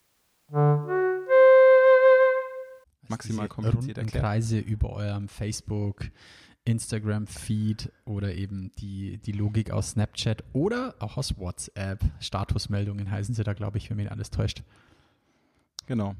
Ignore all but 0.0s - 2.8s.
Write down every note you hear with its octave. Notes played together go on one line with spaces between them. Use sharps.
D3
F#4
C5